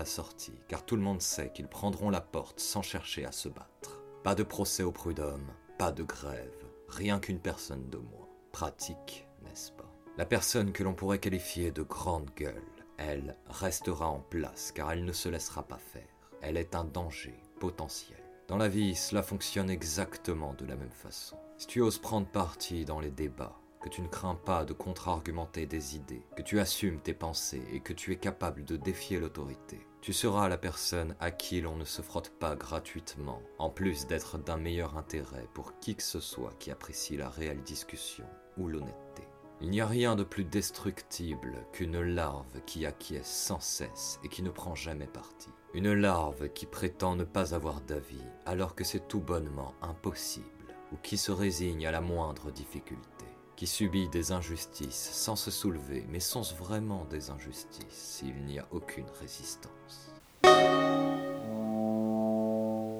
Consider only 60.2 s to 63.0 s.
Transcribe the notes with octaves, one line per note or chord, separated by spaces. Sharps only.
D#3 C#4 F#4 D#5
A2